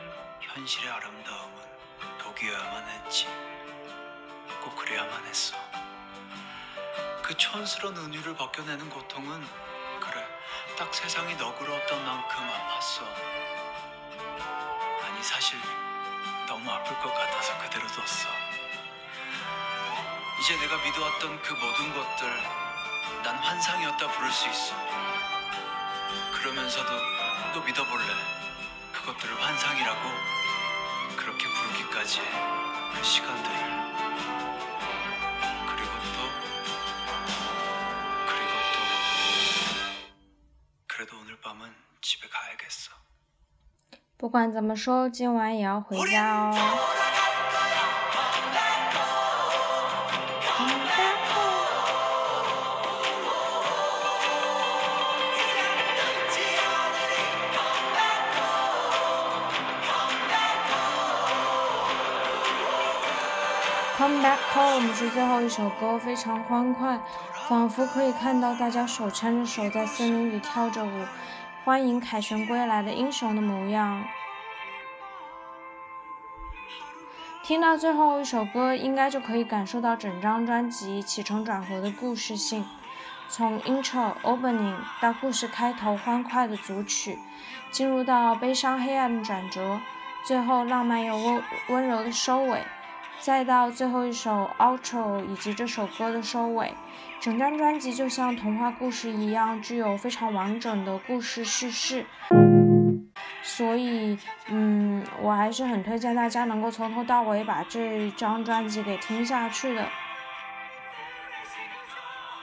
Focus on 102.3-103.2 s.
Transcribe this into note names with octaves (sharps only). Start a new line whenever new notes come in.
A#2 D#3 G#3 F4